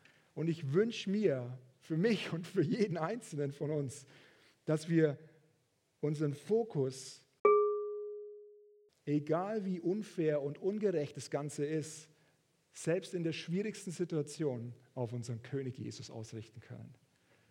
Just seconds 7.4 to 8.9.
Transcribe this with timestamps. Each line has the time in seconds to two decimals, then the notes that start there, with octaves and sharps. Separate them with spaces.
7.45 G#4